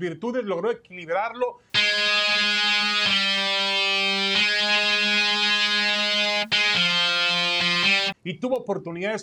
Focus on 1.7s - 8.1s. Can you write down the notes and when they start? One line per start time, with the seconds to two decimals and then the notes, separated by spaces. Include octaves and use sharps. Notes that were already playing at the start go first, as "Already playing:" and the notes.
1.75 G#3
3.06 G3
4.35 G#3
6.53 G#3
6.74 F3
7.61 F3
7.83 G3